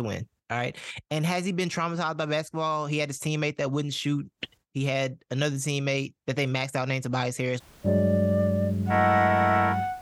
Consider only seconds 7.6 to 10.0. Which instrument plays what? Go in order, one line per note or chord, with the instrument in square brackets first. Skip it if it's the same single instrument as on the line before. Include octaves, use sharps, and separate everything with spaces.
[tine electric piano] G2 F#3 G#3 [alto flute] D5
[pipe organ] A3 E4 A#4 [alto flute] D#5 [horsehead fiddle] F#5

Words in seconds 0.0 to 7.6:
win. All right. And has he been traumatized by basketball? He had his teammate that wouldn't shoot. He had another teammate that they maxed out named Tobias Harris